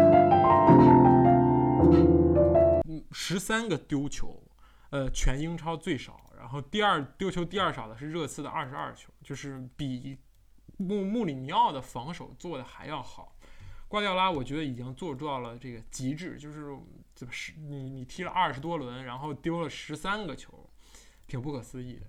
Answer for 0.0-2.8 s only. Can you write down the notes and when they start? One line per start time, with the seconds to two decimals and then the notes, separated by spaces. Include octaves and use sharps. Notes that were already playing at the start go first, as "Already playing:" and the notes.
Already playing: G2 D3 F3 E5
0.12 F5
0.31 G5
0.44 C6
0.50 A#5
0.67 D2 C3 F3 A#5
0.79 A#5
0.86 A5
1.05 G5
1.24 F5
1.79 E2 D3 F3
2.35 D5
2.55 E5